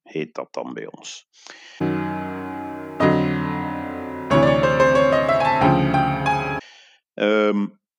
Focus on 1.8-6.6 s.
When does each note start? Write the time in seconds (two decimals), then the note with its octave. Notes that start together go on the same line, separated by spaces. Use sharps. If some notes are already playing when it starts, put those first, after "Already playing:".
Already playing: F#2 D#3 F#3
3.00 F2 D3 F#3 D#5
4.30 D2 C3 E3 C#5
4.43 D5
4.47 C#5
4.63 C5
4.80 C5
4.95 C#5
5.12 D#5
5.29 E5
5.40 G#5
5.45 A5
5.61 D2 C#3 F3 G5
5.94 G5
6.26 G#5